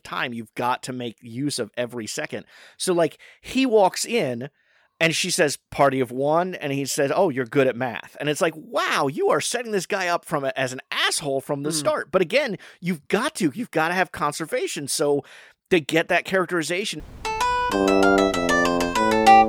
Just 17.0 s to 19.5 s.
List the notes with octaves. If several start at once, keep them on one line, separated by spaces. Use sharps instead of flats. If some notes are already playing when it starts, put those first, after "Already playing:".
A4
B4
G2 C5
E5
F5
E5
F2 E5
D5
C5
C5
A2 B4
A4
G4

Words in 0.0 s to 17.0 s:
time. You've got to make use of every second. So like he walks in and she says party of one and he says oh you're good at math. And it's like wow you are setting this guy up from a, as an asshole from the Mm. start. But again you've got to you've got to have conservation. So they get that characterization